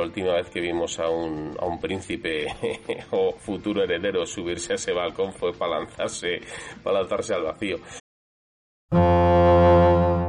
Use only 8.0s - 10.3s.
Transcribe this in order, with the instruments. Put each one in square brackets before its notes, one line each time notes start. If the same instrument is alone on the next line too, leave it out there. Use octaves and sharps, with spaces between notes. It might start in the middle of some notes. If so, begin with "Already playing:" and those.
[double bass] F2 F3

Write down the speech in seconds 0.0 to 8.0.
última vez que vimos a un, a un príncipe o futuro heredero subirse a ese balcón fue para lanzarse, para lanzarse al vacío.